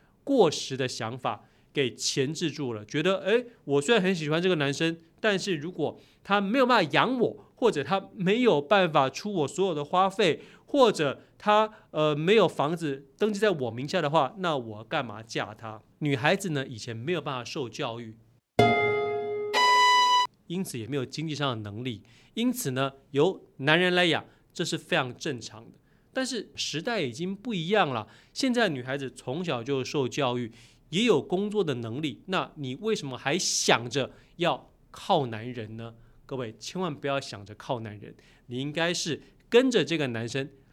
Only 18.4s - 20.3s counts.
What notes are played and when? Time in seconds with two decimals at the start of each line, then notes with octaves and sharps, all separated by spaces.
18.59 G#4 F5
19.54 B5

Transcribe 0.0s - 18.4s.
过时的想法给钳制住了。觉得，诶，我虽然很喜欢这个男生，但是如果他没有办法养我，或者他没有办法出我所有的花费，或者他呃没有房子登记在我名下的话，那我干嘛嫁他？女孩子呢，以前没有办法受教育。